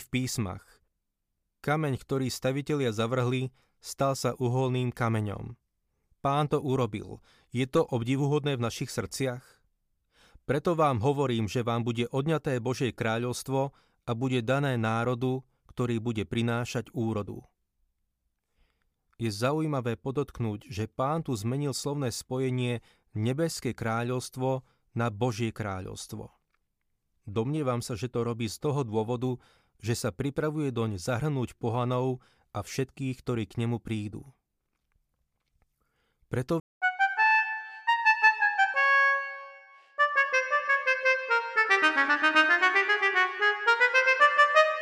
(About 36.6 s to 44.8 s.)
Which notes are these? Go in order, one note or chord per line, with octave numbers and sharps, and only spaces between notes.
F#5
G5
A5
A#5
A5
A5
G#5
G5
C#5
D5
C#5
C5
D5
C#5
C5
C5
A#4
A4
G4
D#4
C#4
D4
D#4
D#4
F4
F#4
G4
G#4
G4
F#4
G#4
A#4
B4
C5
C5
D5
D5
D#5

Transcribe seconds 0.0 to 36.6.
v písmach. Kameň, ktorý stavitelia zavrhli, stal sa uholným kameňom. Pán to urobil. Je to obdivuhodné v našich srdciach? Preto vám hovorím, že vám bude odňaté Božie kráľovstvo a bude dané národu, ktorý bude prinášať úrodu. Je zaujímavé podotknúť, že pán tu zmenil slovné spojenie nebeské kráľovstvo na Božie kráľovstvo. Domnievam sa, že to robí z toho dôvodu, že sa pripravuje doň zahrnúť pohanov a všetkých, ktorí k nemu prídu. Preto